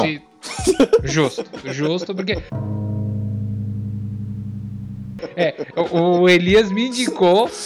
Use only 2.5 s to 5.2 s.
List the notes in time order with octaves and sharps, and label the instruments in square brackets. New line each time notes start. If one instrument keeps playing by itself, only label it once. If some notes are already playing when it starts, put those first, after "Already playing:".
[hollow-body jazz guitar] C2 G#2